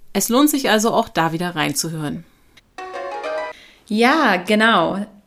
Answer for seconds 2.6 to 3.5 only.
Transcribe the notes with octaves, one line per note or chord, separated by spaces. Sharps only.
F#4
F4 F#4 C5 C#5
G#4 A#4
D5 D#5 F5 G5
B5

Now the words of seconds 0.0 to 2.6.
Es lohnt sich also auch da wieder reinzuhören.